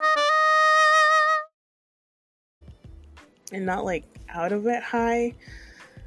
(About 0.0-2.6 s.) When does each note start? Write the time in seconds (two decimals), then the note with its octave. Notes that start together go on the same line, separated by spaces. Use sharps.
0.02 D#5
0.16 D5
0.30 D#5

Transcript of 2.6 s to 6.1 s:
And not like out of it high,